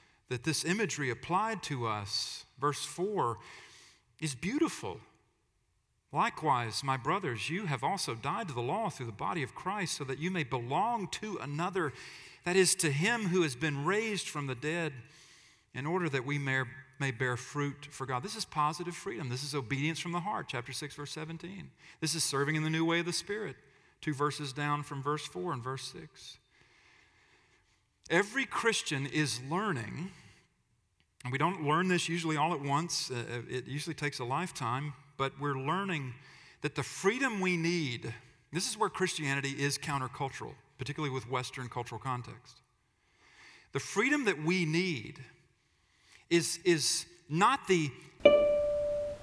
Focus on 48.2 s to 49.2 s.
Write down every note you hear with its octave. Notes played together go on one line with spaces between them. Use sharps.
D5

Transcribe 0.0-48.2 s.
that this imagery applied to us, verse 4, is beautiful. Likewise, my brothers, you have also died to the law through the body of Christ, so that you may belong to another, that is, to him who has been raised from the dead, in order that we may, may bear fruit for God. This is positive freedom. This is obedience from the heart, chapter 6, verse 17. This is serving in the new way of the Spirit two verses down from verse 4 and verse 6. Every Christian is learning, and we don't learn this usually all at once, uh, uh, it usually takes a lifetime, but we're learning that the freedom we need, this is where Christianity is countercultural, particularly with Western cultural context. The freedom that we need is, is not the